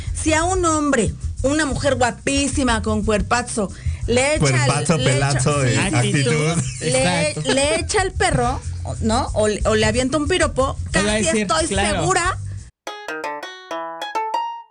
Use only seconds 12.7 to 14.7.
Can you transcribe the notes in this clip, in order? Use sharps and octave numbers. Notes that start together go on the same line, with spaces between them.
G#4
D#3
D3
F#4
E3
G#5
A4
A#5